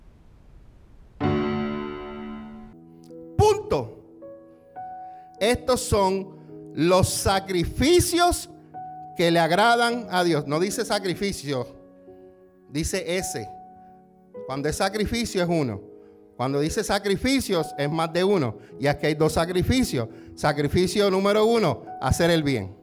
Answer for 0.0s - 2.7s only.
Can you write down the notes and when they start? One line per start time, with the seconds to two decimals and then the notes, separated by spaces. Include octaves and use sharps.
1.21 D2 D3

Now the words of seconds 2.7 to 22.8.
Punto. Estos son los sacrificios que le agradan a Dios. No dice sacrificio, dice ese. Cuando es sacrificio es uno. Cuando dice sacrificios es más de uno. Y aquí hay dos sacrificios. Sacrificio número uno, hacer el bien.